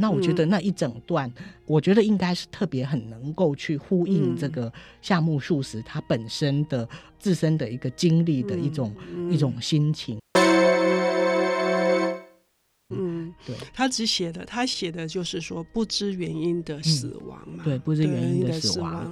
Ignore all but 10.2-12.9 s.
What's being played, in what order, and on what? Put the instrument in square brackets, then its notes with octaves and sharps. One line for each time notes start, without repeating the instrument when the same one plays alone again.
[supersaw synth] F#3 E4 C5 A6 C#7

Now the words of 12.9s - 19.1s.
嗯，对，他只写的，他写的就是说不知原因的死亡嘛。嗯、对，不知原因的死亡。